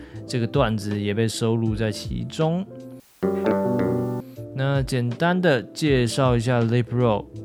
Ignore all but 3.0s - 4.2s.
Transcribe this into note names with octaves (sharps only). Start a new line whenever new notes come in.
F#2 G3
A2 D4
G2
B2
F#2
B2